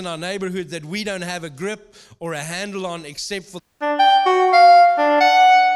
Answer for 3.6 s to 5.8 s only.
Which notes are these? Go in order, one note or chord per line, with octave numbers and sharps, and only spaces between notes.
D4
G5
F#4
F5
D4
F#5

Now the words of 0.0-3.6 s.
in our neighborhood that we don't have a grip or a handle on except for